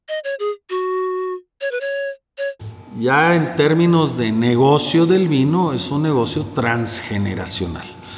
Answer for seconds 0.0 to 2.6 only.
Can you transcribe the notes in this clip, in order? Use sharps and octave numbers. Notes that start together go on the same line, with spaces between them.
D#5
C#5
G#4
F#4
C#5
B4
C#5
C#5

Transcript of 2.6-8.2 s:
ya en términos de negocio del vino es un negocio transgeneracional.